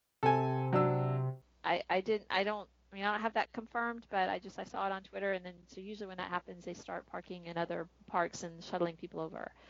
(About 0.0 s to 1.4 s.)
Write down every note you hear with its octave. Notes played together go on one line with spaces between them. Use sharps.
C3 A4 G#5
F#3 D4 E6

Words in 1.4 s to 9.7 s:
I I didn't I don't I mean I don't have that confirmed, but I just I saw it on Twitter, and then so usually when that happens, they start parking in other parks and shuttling people over.